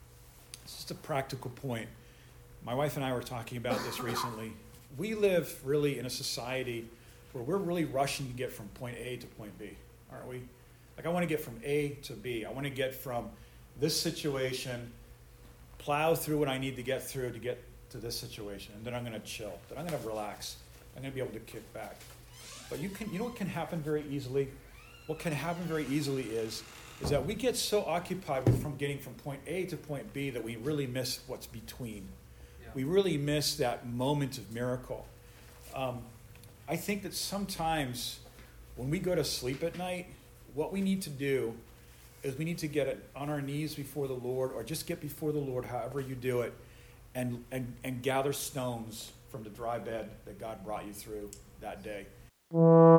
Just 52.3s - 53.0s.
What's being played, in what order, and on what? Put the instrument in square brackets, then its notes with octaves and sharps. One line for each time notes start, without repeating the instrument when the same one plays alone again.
[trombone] E3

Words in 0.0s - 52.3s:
It's just a practical point. My wife and I were talking about this recently. We live really in a society where we're really rushing to get from point A to point B, aren't we? Like, I want to get from A to B. I want to get from this situation, plow through what I need to get through to get to this situation, and then I'm going to chill. Then I'm going to relax. I'm going to be able to kick back. But you can, you know what can happen very easily? What can happen very easily is, is that we get so occupied from getting from point A to point B that we really miss what's between. We really miss that moment of miracle. Um, I think that sometimes when we go to sleep at night, what we need to do is we need to get on our knees before the Lord, or just get before the Lord, however you do it, and, and, and gather stones from the dry bed that God brought you through that day.